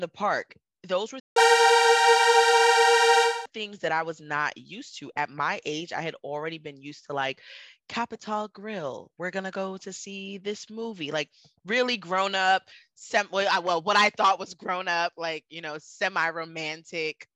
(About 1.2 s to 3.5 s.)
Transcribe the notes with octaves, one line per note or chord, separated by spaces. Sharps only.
A#4 G5 A#5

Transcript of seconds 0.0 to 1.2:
the park those were